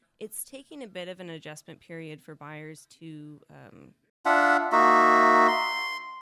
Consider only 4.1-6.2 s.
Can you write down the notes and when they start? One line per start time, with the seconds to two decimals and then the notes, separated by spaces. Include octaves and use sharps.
4.26 D4 F4 E5 F#5
4.72 A#3 D#4 F#4 E5
5.48 C6